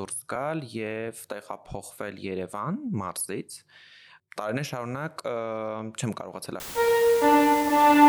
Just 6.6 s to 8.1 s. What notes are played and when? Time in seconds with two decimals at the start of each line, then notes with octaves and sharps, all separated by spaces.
6.77 A#4
7.22 D4
7.69 D4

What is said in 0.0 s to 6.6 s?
դուրս գալ եւ տեղափոխվել Երևան մարզից տարիներ շարունակ չեմ կարողացել